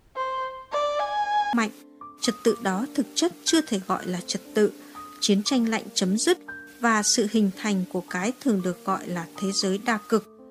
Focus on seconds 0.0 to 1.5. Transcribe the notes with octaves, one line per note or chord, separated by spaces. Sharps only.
C5
D5
G#5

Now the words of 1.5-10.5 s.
mạnh. Trật tự đó thực chất chưa thể gọi là trật tự. Chiến tranh lạnh chấm dứt và sự hình thành của cái thường được gọi là thế giới đa cực